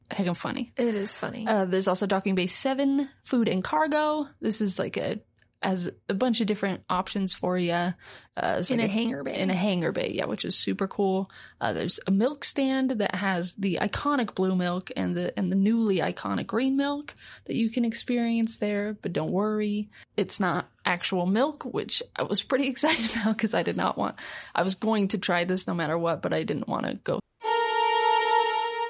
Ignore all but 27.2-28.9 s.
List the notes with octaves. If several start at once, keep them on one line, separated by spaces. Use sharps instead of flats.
A4 A#4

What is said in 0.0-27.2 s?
Heck, I'm funny. It is funny. Uh, there's also Docking Bay 7, Food and Cargo. This is like a has a bunch of different options for you. Uh, in like a, hangar bay. In a hangar bay, yeah, which is super cool. Uh, there's a milk stand that has the iconic blue milk and the and the newly iconic green milk that you can experience there. But don't worry, it's not actual milk, which I was pretty excited about because I did not want. I was going to try this no matter what, but I didn't want to go